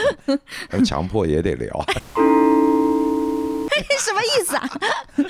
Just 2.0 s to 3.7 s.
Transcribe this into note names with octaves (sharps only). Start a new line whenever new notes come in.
C#4 D#4 E4 A4 A#5 C6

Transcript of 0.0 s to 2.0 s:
要 强迫也得聊。